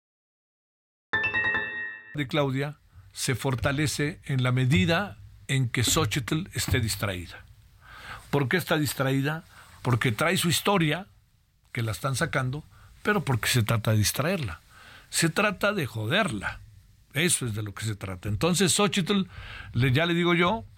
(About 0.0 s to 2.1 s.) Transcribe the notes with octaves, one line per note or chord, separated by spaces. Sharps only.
A6
E7
A#6
A#6
A6